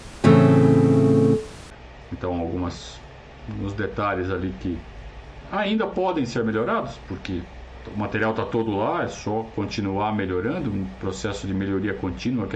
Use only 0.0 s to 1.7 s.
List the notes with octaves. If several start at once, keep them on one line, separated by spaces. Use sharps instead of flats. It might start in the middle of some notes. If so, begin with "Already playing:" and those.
A2 C#3 E3 A3 C4